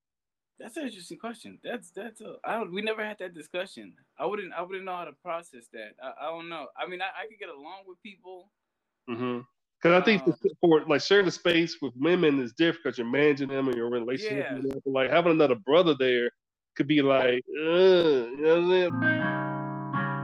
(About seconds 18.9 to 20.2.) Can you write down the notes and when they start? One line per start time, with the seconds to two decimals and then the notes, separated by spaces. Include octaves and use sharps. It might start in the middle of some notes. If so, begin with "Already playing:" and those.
Already playing: A#2 F3 C4
19.02 D#4
19.19 C#3 G3 C#4
19.93 C#3 G3 C#4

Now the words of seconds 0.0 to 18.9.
That's an interesting question. That's that's a I don't we never had that discussion. I wouldn't I wouldn't know how to process that. I, I don't know. I mean I, I could get along with people. Mm-hmm. Because I think um, for like sharing the space with women is different because you're managing them and your relationship. Yeah. Them. Like having another brother there could be like, uh, you know what I'm saying?